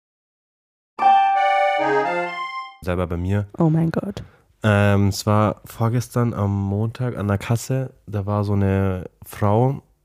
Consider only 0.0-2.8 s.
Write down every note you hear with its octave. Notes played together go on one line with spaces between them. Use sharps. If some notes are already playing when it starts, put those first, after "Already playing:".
G5 A5 D6
D5 F#5
C#3 D#4 G#4
F3 F5 A5
C6